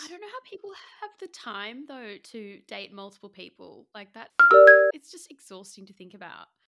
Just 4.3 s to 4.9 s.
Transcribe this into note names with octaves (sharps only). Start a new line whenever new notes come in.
F6
G4 A#4 D5 E6
G#6